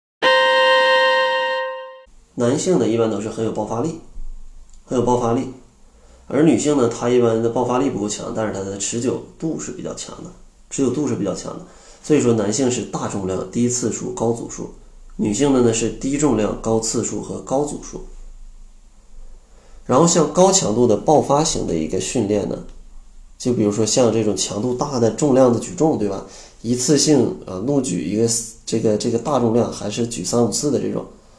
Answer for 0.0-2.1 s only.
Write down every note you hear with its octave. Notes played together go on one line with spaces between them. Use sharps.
C5 A#5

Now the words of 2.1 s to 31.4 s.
男性呢，一般都是很有爆发力，很有爆发力，而女性呢，她一般的爆发力不够强，但是她的持久度是比较强的。持久度是比较强的，所以说男性是大重量、低次数、高组数，女性的呢是低重量、高次数和高组数。然后像高强度的爆发型的一个训练呢，就比如说像这种强度大的重量的举重，对吧？一次性啊怒举一个这个这个大重量，还是举三五次的这种，